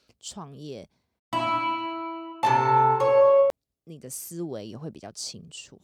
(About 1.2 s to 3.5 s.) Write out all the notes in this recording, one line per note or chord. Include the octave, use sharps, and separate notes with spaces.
E4
C3 A4 A5
C#5